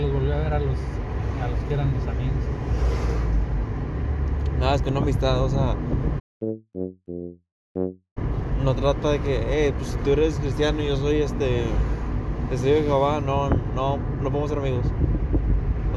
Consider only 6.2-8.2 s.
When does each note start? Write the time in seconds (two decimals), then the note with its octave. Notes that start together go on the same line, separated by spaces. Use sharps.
6.42 A2
6.75 F#2
7.08 F2
7.76 F#2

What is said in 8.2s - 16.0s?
no trata de que, eh, pues si tú eres cristiano y yo soy este, testigo de Jehová, no, no, no podemos ser amigos. O